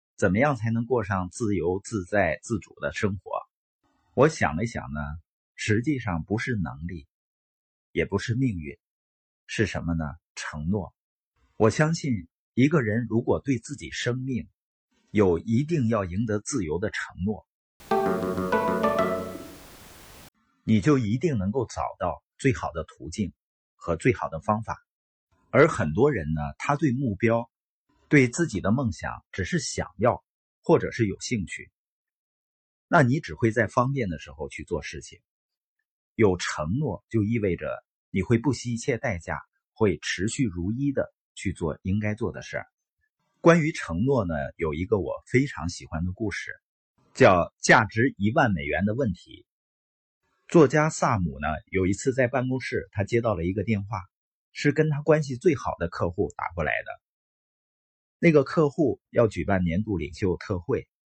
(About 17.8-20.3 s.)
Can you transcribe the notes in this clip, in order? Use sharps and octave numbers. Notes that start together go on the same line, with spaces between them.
A3 G4
F#2
F#2
F#2
A3 B4
F#2
A3 D5
F#2 E5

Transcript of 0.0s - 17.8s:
：“怎么样才能过上自由自在、自主的生活？”我想了想呢，实际上不是能力，也不是命运，是什么呢？承诺。我相信。一个人如果对自己生命有一定要赢得自由的承诺，